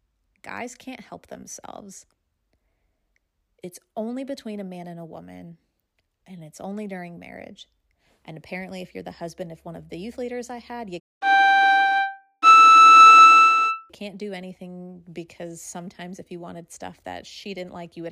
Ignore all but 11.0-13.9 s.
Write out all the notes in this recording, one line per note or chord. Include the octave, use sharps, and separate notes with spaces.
G5
E6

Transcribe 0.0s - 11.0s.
guys can't help themselves. It's only between a man and a woman, and it's only during marriage. And apparently, if you're the husband of one of the youth leaders I had, you